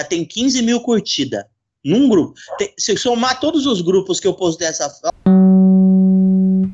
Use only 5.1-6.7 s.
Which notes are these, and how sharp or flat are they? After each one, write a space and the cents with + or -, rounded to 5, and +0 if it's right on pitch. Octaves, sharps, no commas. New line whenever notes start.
F#3 +35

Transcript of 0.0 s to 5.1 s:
tem 15 mil curtidas. Num grupo. Tem, se somar todos os grupos que eu postei essa,